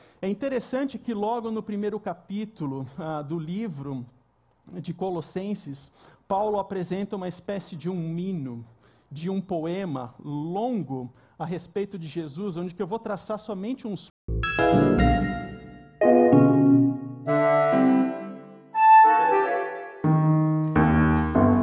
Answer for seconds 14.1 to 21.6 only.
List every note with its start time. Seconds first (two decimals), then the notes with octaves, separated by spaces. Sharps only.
14.28 A1
14.43 E6 G#6
14.59 E4 G#4 B4 D#5 F5
14.72 A#2 D3 F#3 G3 A#3
14.97 B1 B2 D3 F5 F6 A#6
16.01 B3 F4 G#4 D#5
16.32 B2 D3 C#4
17.27 D3 E5
17.72 G3 C4 E4
18.75 A5
19.05 A#3 D#4 F#4 A4
19.18 C#2 E3 G#5 A5
19.32 G4
19.44 E4 F4 A4 B4 C#5
20.04 D#3
20.75 D#2
21.35 G1